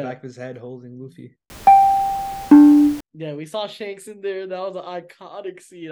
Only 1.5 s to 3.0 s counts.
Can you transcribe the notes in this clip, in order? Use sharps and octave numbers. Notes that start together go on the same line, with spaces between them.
G5
D4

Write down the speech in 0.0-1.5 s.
the back of his head holding Luffy.